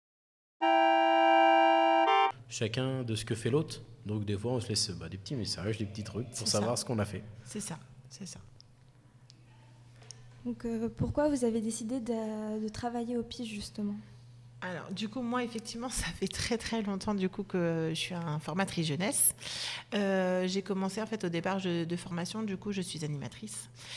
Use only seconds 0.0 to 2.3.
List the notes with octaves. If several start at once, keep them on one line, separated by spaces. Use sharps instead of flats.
E4 G5 A#5
G4 A4 A#5 C6 D6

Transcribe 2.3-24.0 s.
chacun de ce que fait l'autre. Donc des fois, on se laisse bah, des petits messages, des petits trucs pour savoir ce qu'on a fait. C'est ça, c'est ça. Donc euh, pourquoi vous avez décidé de, de travailler au PIGE justement? Alors, du coup, moi, effectivement, ça fait très très longtemps du coup que je suis un formatrice jeunesse. Euh, j'ai commencé en fait au départ de formation, du coup, je suis animatrice.